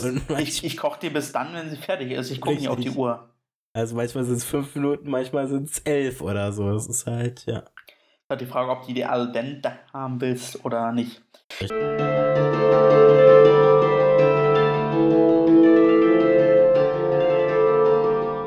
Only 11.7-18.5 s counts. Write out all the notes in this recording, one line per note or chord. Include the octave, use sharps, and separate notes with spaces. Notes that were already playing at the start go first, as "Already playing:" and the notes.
Already playing: A3 E5 G5
D3
D3 C5 E5
D3
D3 A#4 D5
A3 A4 C5
A3 G4 A#4
D3 A4 C5
D3 C5
D5
G3 A4 C5
G3 A#4 D5
G3
G3 C5 E5
G3
D3 E5 G5
G3
G5
A3 F5 A5
A3
E3
E3
A3
E3
A3 D5
E5
E3 F5
F3 E5 G5
D3 C5 E5
D3 A4 C5
D3
D3 G4 A#4
F3
D3
F5
F3 E5
D5
G3 A4 C5
A#3
A#3 G4 A#4
G3
G3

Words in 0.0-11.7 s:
Bis, ich, ich koche die bis dann, wenn sie fertig ist. Ich gucke nicht auf die Uhr. Also manchmal sind es fünf Minuten, manchmal sind es elf oder so. Das ist halt, ja halt die Frage, ob du die al dente haben willst oder nicht. Richtig.